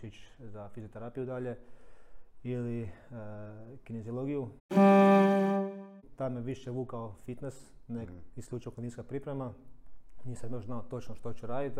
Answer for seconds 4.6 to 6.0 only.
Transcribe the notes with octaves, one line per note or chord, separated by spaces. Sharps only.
G3